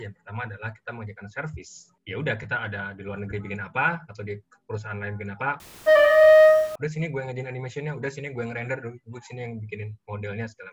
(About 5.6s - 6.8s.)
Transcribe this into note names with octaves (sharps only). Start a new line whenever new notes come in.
D#5
D5
D#5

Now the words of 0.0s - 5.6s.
Yang pertama adalah kita mengerjakan service. Ya udah kita ada di luar negeri bikin apa atau di perusahaan lain bikin apa.